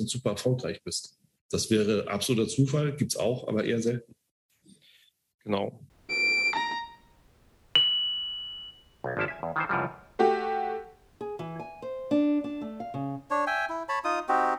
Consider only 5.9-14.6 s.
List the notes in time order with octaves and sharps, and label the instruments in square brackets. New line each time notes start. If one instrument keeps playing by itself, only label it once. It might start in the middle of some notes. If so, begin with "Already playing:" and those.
[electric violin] D7
A#5
[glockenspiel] F#7
[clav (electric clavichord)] B1
G#1 F3 A#3 E4 A5
E5 G#5
E2
D#3 E3 C5
C#2 F#2 E3 F3 G3
[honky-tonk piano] A3 F#4 G4
[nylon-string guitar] G#4
E3
G#5
C5
D4
D4
A3
F5
C#3
[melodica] D4 C#5
E5 G5 G#5
E4
C#5 A5 B5
D#4 F4 D#6
C4 D#4 F#4 G4